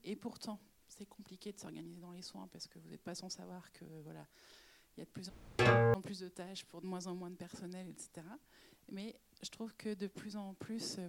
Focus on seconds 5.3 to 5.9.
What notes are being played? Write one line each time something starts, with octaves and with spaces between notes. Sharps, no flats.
B2
A#2